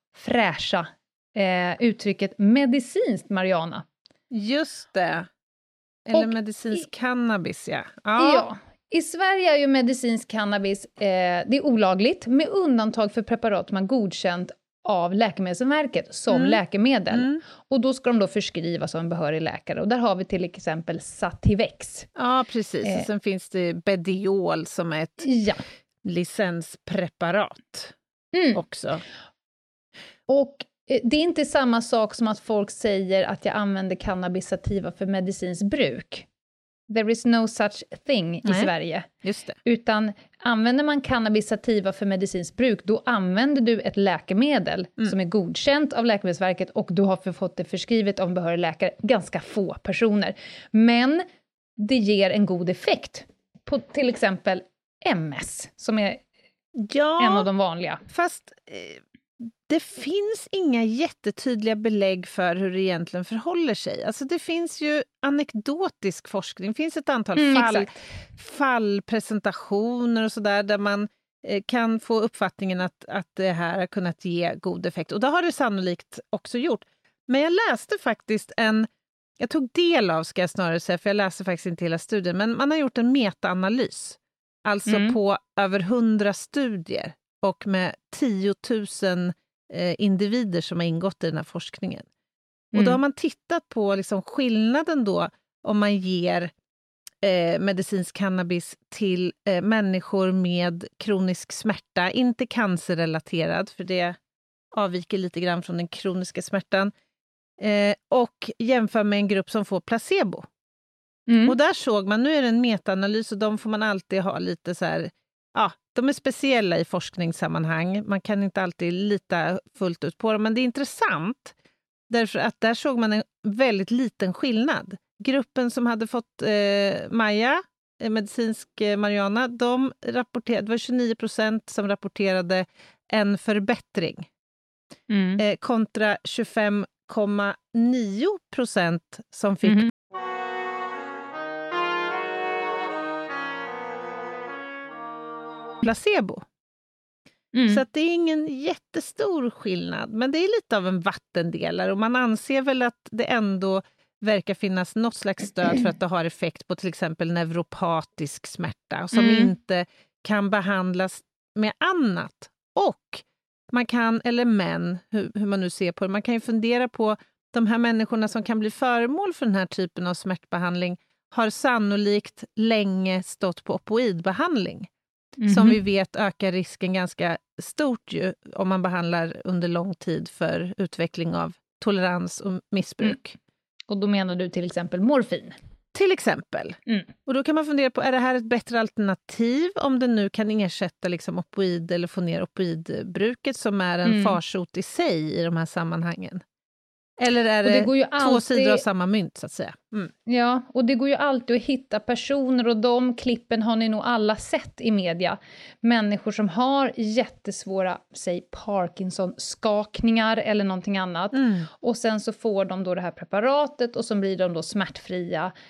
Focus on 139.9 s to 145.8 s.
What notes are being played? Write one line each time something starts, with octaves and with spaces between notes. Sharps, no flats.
B2 F#3 A#3 F#4
C#4
D#3 D#4
D#3 F3 G#3 F4
F#3 F#4
D#3 D#4
A#2 F3 A#3 C#4
B3
C#4
D#3 A#3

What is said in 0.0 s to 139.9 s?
fräscha eh, uttrycket medicinskt marijuana. Just det. Eller och medicinsk i, cannabis, ja. ja. ja. I Sverige är ju medicinsk cannabis eh, det är olagligt, med undantag för preparat man godkänt av Läkemedelsverket som mm. läkemedel. Mm. Och då ska de då förskrivas av en behörig läkare. Och där har vi till exempel Sativex. Ja, precis. Eh. Och sen finns det Bediol som är ett ja. Licenspreparat mm. också. Och Eh, det är inte samma sak som att folk säger att jag använder cannabis sativa för medicinskt bruk. There is no such thing Nej, i Sverige. Utan använder man cannabis sativa för medicinskt bruk, då använder du ett läkemedel mm. som är godkänt av Läkemedelsverket och du har fått det förskrivet av en behörig läkare, ganska få personer. Men det ger en god effekt på till exempel MS, som är ja, en av de vanliga. Fast eh, det finns inga jättetydliga belägg för hur det egentligen förhåller sig. Alltså det finns ju anekdotisk forskning, det finns ett antal mm, fall, fallpresentationer och sådär där man eh, kan få uppfattningen att, att det här har kunnat ge god effekt. Och det har det sannolikt också gjort. Men jag läste faktiskt en, jag tog del av ska jag snarare säga, för jag läste faktiskt inte hela studien, men man har gjort en metaanalys, alltså mm. på över hundra studier och med 10 000 eh, individer som har ingått i den här forskningen. Mm. Och då mm. har man tittat på liksom skillnaden då om man ger eh, medicinsk cannabis till eh, människor med kronisk smärta, inte cancerrelaterad, för det avviker lite grann från den kroniska smärtan, eh, och jämför med en grupp som får placebo. Mm. Och där såg man, nu är det en metaanalys och de får man alltid ha lite så här ja, de är speciella i forskningssammanhang. Man kan inte alltid lita fullt ut på dem, men det är intressant därför att där såg man en väldigt liten skillnad. Gruppen som hade fått eh, Maja, eh, medicinsk eh, marijuana, de rapporterade, det var 29 procent som rapporterade en förbättring mm. eh, kontra 25,9 procent som fick mm.